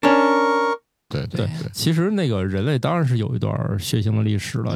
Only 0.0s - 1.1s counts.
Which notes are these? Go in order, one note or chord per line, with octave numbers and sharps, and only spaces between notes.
C#4 D4 A#4 C#6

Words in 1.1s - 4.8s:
对对对对，其实那个人类当然是有一段血腥的历史了。